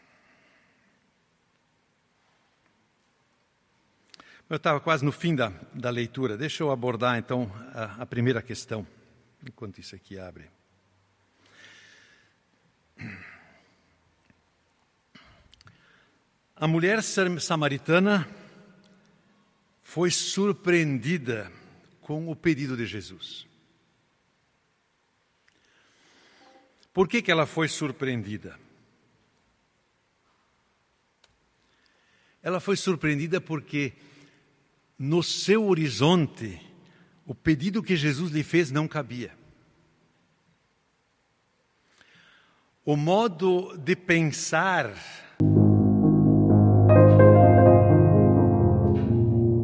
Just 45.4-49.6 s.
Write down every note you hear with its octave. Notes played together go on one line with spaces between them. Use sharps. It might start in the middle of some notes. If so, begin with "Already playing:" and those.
Already playing: G#1 D#3
G#2
G#1
D#3
G#1
G#2
G#1
D#5
D#3 C5
G#3 C5
F5
F2 D#5
C5
F1 D#5
D#3
G#3
F2
F1
G#3
A#1
A#2